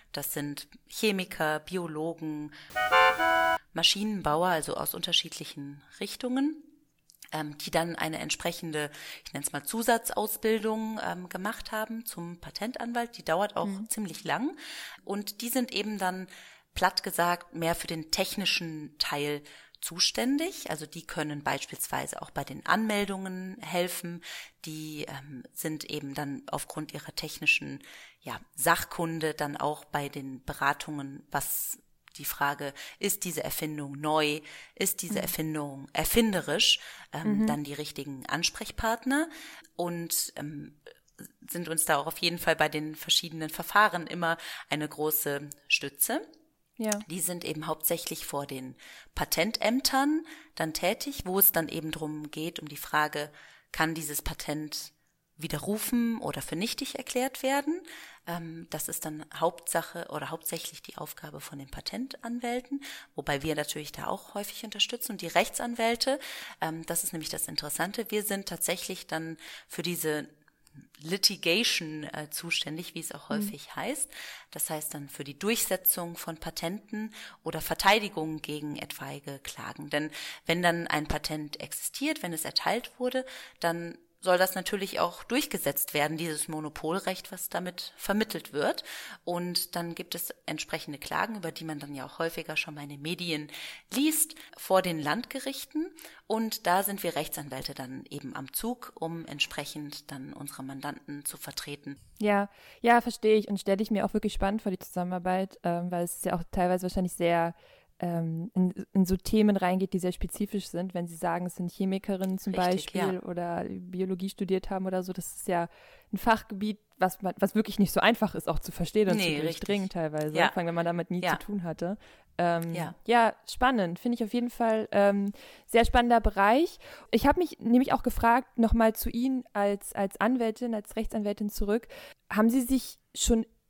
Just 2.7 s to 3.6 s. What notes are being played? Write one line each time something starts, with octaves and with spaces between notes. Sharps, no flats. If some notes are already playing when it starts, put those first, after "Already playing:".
D#5 F#5
A4 C5 F#5 D6 F6
E4 F#5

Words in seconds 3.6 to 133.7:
Maschinenbauer, also aus unterschiedlichen Richtungen ähm, die dann eine entsprechende, ich nenne es mal Zusatzausbildung ähm, gemacht haben zum Patentanwalt. Die dauert auch mhm. ziemlich lang. Und die sind eben dann platt gesagt mehr für den technischen Teil zuständig. Also die können beispielsweise auch bei den Anmeldungen helfen. Die ähm, sind eben dann aufgrund ihrer technischen ja, Sachkunde dann auch bei den Beratungen, was die Frage, ist diese Erfindung neu, ist diese mhm. Erfindung erfinderisch, ähm, mhm. dann die richtigen Ansprechpartner und ähm, sind uns da auch auf jeden Fall bei den verschiedenen Verfahren immer eine große Stütze. Ja. Die sind eben hauptsächlich vor den Patentämtern dann tätig, wo es dann eben drum geht, um die Frage, kann dieses Patent widerrufen oder für nichtig erklärt werden. Ähm, das ist dann Hauptsache oder hauptsächlich die Aufgabe von den Patentanwälten, wobei wir natürlich da auch häufig unterstützen. Und die Rechtsanwälte, ähm, das ist nämlich das Interessante, wir sind tatsächlich dann für diese Litigation äh, zuständig, wie es auch mhm. häufig mhm. heißt. Das heißt dann für die Durchsetzung von Patenten oder Verteidigung gegen etwaige Klagen. Denn wenn dann ein Patent existiert, wenn es erteilt wurde, dann soll das natürlich auch durchgesetzt werden, dieses Monopolrecht, was damit vermittelt wird. Und dann gibt es entsprechende Klagen, über die man dann ja auch häufiger schon mal in den Medien liest, vor den Landgerichten. Und da sind wir Rechtsanwälte dann eben am Zug, um entsprechend dann unsere Mandanten zu vertreten. Ja, ja, verstehe ich und stelle ich mir auch wirklich spannend vor die Zusammenarbeit, ähm, weil es ja auch teilweise wahrscheinlich sehr ähm, in, in, so Themen reingeht, die sehr spezifisch sind. Wenn Sie sagen, es sind Chemikerinnen zum Richtig, Beispiel ja. oder Biologie studiert haben oder so, das ist ja ein Fachgebiet, was, man, was wirklich nicht so einfach ist, auch zu verstehen und nee, zu durchdringen teilweise, ja. wenn man damit nie ja. zu tun hatte. Ähm, ja. ja, spannend. Finde ich auf jeden Fall ähm, sehr spannender Bereich. Ich habe mich nämlich auch gefragt, nochmal zu Ihnen als, als Anwältin, als Rechtsanwältin zurück. Haben Sie sich schon